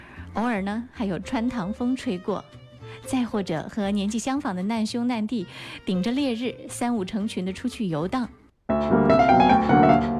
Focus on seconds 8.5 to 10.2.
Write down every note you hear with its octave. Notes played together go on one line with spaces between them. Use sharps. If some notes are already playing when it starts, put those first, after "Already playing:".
D2 E5
D3 G3 A#3
C2 E5
F5
B2 F#3 G5
G#5
D2 G5
D3 F#3 A#3 F#5
E5
D#2 F5